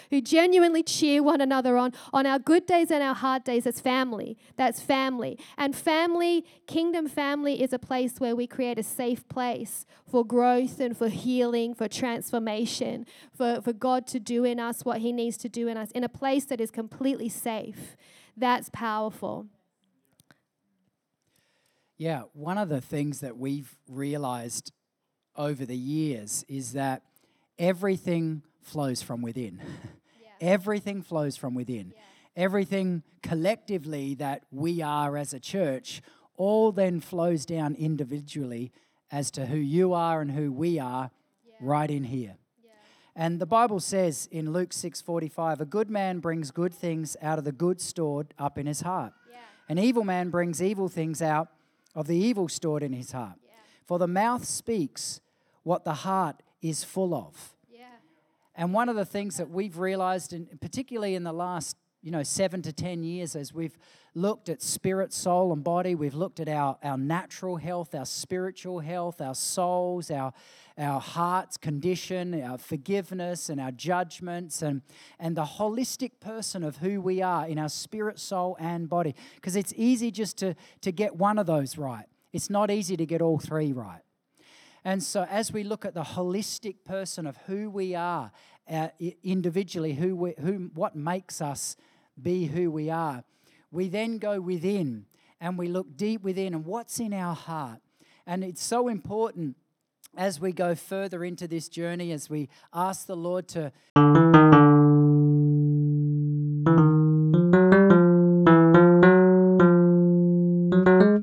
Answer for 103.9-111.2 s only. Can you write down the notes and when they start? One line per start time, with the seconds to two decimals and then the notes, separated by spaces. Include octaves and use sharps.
103.96 D3
104.15 E3
104.34 D#3
104.53 D3
106.66 E3
106.78 D#3
107.34 F3
107.53 F#3
107.72 G3
107.91 F3
108.47 E3
108.75 F3
109.03 F#3
109.59 F3
110.72 F#3
110.86 F#3
111.00 G#3